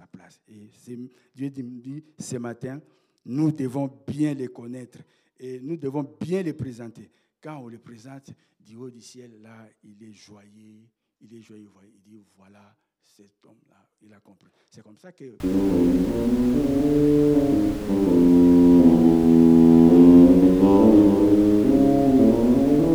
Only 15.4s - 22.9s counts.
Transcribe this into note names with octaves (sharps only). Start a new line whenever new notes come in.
F#2
G2
F2
F#2
A#2
B2
D3
C#3
D3
C#3
G#2
G2
F2
E2
E2
F2
F#2
F#2
G2
A2
G#2
G2
G#2
C3
C#3
C3
A2
A#2
B2
C#3
D3
E3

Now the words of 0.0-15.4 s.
place. Et Dieu dit ce matin, nous devons bien les connaître et nous devons bien les présenter. Quand on les présente du haut du ciel, là, il est joyeux, il est joyeux, il dit voilà cet homme-là, il a compris. C'est comme ça que,